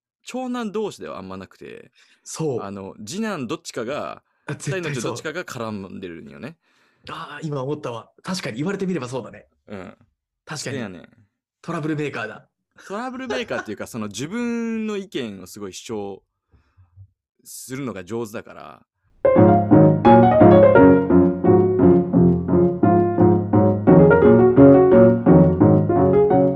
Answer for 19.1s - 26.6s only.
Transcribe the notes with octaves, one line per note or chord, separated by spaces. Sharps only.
C5
G#2 F3 C#5
F5
G#2 D#3 F#3
A#2 F#3 G#5
F#5
D#5
G#2 F3 F5
C#5
C5
F#2 C#3 F#3 A#4
F#2 F3
G#2 F3 F#4
F#2 C#3 F3
F2 C3 F3
F#2 C#3 F3
G#2 F3 F4
G#2 F3
G#2 F#3
F2 D#3 F#3 F#4
G#4
A#4
A#2 F#3 G#4
F#4
F#2 C#3 F#3 G#4
F#4
A#2 F#3
F2 D#3 F#3 F#4
G#2 D#3 F#3
F4
F#2 C#3 F#3 F#4
G#4
C#3 F#3 F#5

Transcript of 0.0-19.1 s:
長男同士ではあんまなくて、そう。あの、次男どっちかが、絶対そうちどっち。かが絡んでるんよね。ああ、今思ったわ。確かに言われてみればそうだね。うん。確かに。そうやねん。トラブルメーカーだ。トラブルメーカーっていうか、 その自分の意見をすごい主張するのが上手だから、